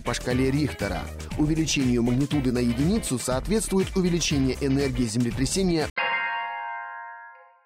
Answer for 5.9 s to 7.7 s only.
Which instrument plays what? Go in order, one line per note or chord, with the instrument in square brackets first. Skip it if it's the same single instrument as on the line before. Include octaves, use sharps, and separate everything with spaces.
[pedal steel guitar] C5 F5 G#5 A#5 C#6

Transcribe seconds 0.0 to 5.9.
по шкале Рихтера. Увеличению магнитуды на единицу соответствует увеличение энергии землетрясения